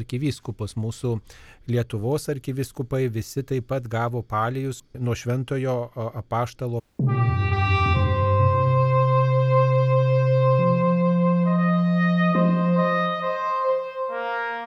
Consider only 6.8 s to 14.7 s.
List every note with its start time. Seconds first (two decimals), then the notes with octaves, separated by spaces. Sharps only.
6.99 C3
7.08 A#2 G4
7.29 F2
7.37 G2
7.52 G4
7.66 F2
7.86 F2
7.95 G2 C5
8.40 C3
10.59 F3
11.46 D#5
12.35 F3 C5
12.78 D#5
13.22 C5
13.66 C5
14.11 A#3